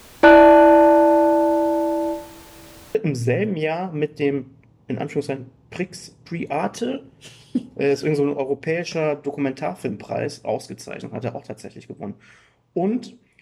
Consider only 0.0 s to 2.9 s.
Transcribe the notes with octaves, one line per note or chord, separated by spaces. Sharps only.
E4 D5 A5 F#6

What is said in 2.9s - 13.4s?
im selben Jahr mit dem, in Anführungszeichen, Prix Priate, äh, ist irgend so ein europäischer Dokumentarfilmpreis ausgezeichnet, hat er auch tatsächlich gewonnen. Und